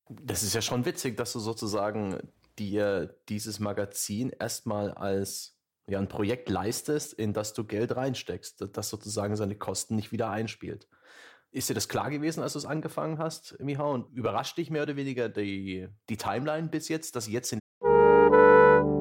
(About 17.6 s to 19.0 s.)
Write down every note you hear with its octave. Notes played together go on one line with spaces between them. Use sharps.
D2 D3 G3 G#4 A#4
A4 B4